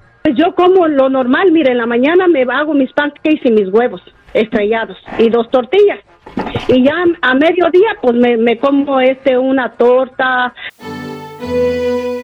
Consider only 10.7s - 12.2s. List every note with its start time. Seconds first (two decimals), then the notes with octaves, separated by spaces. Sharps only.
10.81 F#2 D3 G3 B3 A4
11.41 E2 C3 E3 A3 B3 B4